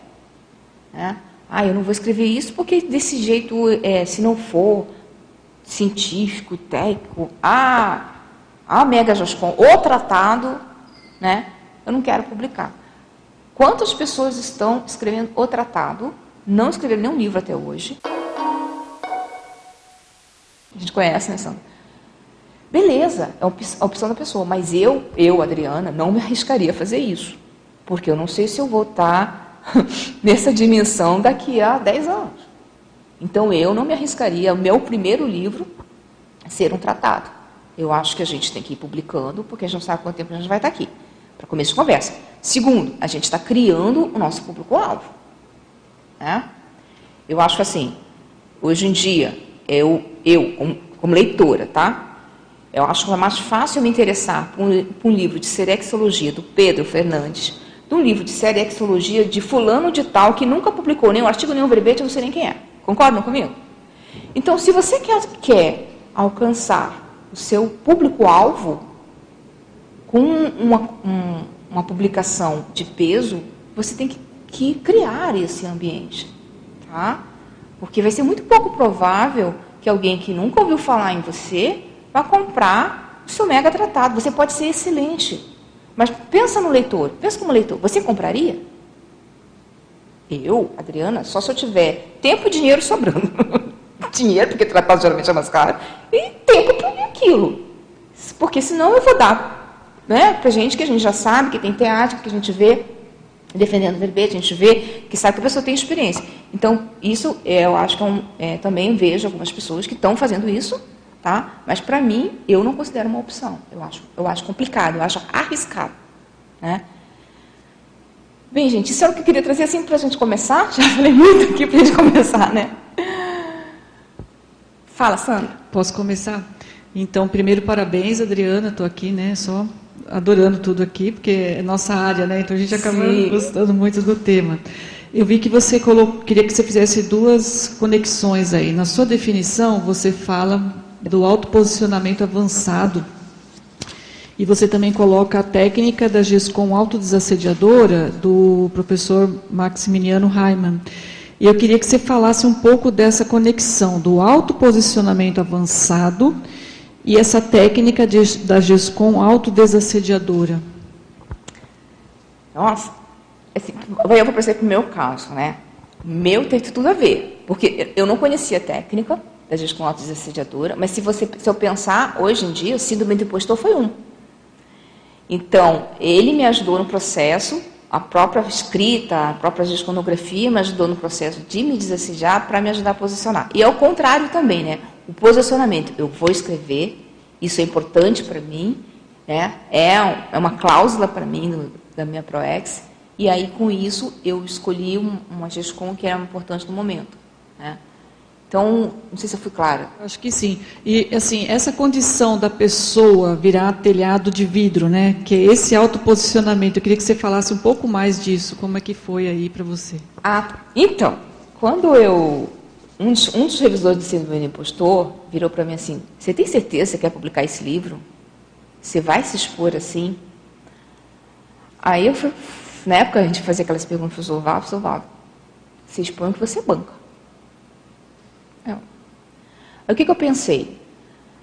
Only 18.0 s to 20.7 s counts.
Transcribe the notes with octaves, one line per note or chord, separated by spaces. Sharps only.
E4 C#5 D#5
C#4 D#4 A#5
F#5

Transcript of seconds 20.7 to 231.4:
a gente conhece, né, Sandra? Beleza, é a opção da pessoa, mas eu, eu, Adriana, não me arriscaria a fazer isso, porque eu não sei se eu vou estar nessa dimensão daqui a 10 anos. Então eu não me arriscaria o meu primeiro livro ser um tratado. Eu acho que a gente tem que ir publicando, porque a gente não sabe quanto tempo a gente vai estar aqui. Para começo de conversa. Segundo, a gente está criando o nosso público-alvo. Né? Eu acho que assim, hoje em dia, eu, eu como, como leitora, tá? Eu acho que é mais fácil me interessar por um, por um livro de serexologia do Pedro Fernandes, de um livro de serexologia de fulano de tal, que nunca publicou nem um artigo, nem um verbete, eu não sei nem quem é. Concordam comigo? Então, se você quer, quer alcançar o seu público-alvo com uma, um, uma publicação de peso, você tem que, que criar esse ambiente. Tá? Porque vai ser muito pouco provável que alguém que nunca ouviu falar em você vá comprar o seu mega tratado. Você pode ser excelente. Mas pensa no leitor, pensa como leitor. Você compraria? Eu, Adriana, só se eu tiver tempo e dinheiro sobrando. dinheiro, porque tratado geralmente é mais caro, e tempo para aquilo. Porque senão eu vou dar né, para gente que a gente já sabe, que tem teatro, que a gente vê defendendo verbete, a gente vê que sabe que a pessoa tem experiência. Então, isso é, eu acho que é um, é, também vejo algumas pessoas que estão fazendo isso, tá? mas para mim, eu não considero uma opção. Eu acho, eu acho complicado, eu acho arriscado. Né? Bem, gente, isso é o que eu queria trazer assim para a gente começar. Já falei muito aqui para a gente começar, né? Fala, Sandra. Posso começar? Então, primeiro, parabéns, Adriana. Estou aqui, né? Só adorando tudo aqui, porque é nossa área, né? Então a gente acaba Sim. gostando muito do tema. Eu vi que você colocou, queria que você fizesse duas conexões aí. Na sua definição, você fala do autoposicionamento avançado. E você também coloca a técnica da GESCOM autodesassediadora do professor Maximiliano Reimann. E eu queria que você falasse um pouco dessa conexão do autoposicionamento avançado e essa técnica de, da GESCOM autodesassediadora. Nossa, assim, eu vou pensar para o meu caso, né? Meu tem tudo a ver, porque eu não conhecia a técnica da GESCOM autodesassediadora, mas se, você, se eu pensar, hoje em dia, o síndrome do impostor foi um. Então, ele me ajudou no processo a própria escrita, a própria gesconografia me ajudou no processo de me desassediar para me ajudar a posicionar. E ao contrário também, né? O posicionamento, eu vou escrever, isso é importante para mim, né? é, é uma cláusula para mim no, da minha ProEx, e aí com isso eu escolhi um, uma GESCOM que era importante no momento. Né? Então, não sei se eu fui clara. Acho que sim. E, assim, essa condição da pessoa virar telhado de vidro, né? Que é esse autoposicionamento, eu queria que você falasse um pouco mais disso. Como é que foi aí para você? Ah, então, quando eu... Um dos, um dos revisores do Síndrome do Impostor virou para mim assim, você tem certeza que quer publicar esse livro? Você vai se expor assim? Aí eu fui... Na época a gente fazia aquelas perguntas para o Oswaldo, Oswaldo, você expõe que você banca. O que, que eu pensei?